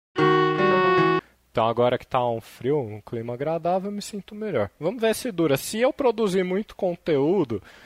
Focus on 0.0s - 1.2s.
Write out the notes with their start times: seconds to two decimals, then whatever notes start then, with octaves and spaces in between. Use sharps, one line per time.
0.17 D#3 F#4
0.58 G3 F#4
0.71 F#3
0.84 F3
0.97 E3